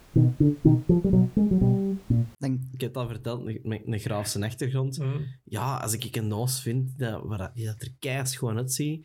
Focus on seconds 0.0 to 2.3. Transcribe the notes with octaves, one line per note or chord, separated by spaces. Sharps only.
B2 D#3
D3
B2 D#3
F3
G3
B2 F#3
G#3
F#3
B2 G3
A#2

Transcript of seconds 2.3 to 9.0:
ik heb al verteld, met een graafse achtergrond. Mhm. Ja, als ik een doos vind dat, waar dat, die dat er keihard gewoon uitziet,